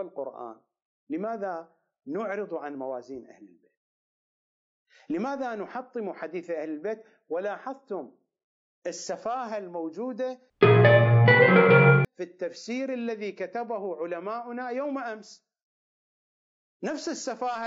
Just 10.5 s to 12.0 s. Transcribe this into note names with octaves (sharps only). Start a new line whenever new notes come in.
A#2 G#4
A#2 D5
A#2
C3 B4
C5
F#3
A#4
C#3 A#4